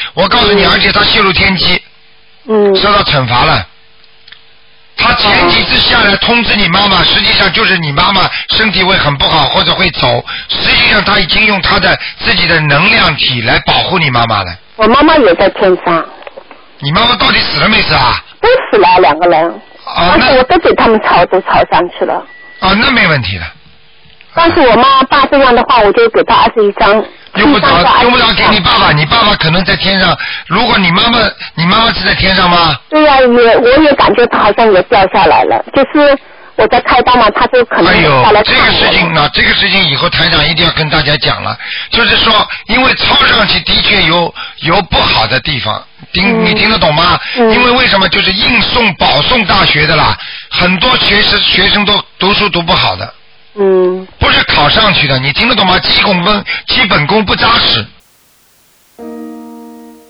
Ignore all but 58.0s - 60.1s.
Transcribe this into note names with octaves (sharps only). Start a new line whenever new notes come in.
A#3 D#4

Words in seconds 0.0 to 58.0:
我告诉你，而且他泄露天机，嗯受到惩罚了。他前几次下来通知你妈妈，实际上就是你妈妈身体会很不好或者会走，实际上他已经用他的自己的能量体来保护你妈妈了。我妈妈也在天上，你妈妈到底死了没死啊？都死了两个人。啊，那但是我都给他们抄都抄上去了。啊，那没问题的。但是我妈爸这样的话，我就给他二十一张，用不着七张到用不着21给你爸爸，你爸爸可能在天上。如果你妈妈，你妈妈是在天上吗？对呀、也我也感觉他好像也掉下来了，就是我在开刀嘛，他就可能哎呦下来，这看我个事情，那这个事情以后台长一定要跟大家讲了，就是说，因为抄上去的确有有不好的地方，听、嗯你听得懂吗？嗯因为为什么就是硬送保送大学的啦，很多学生学生都读书读不好的，嗯不是考上去的，你听得懂吗？基本功基本功不扎实，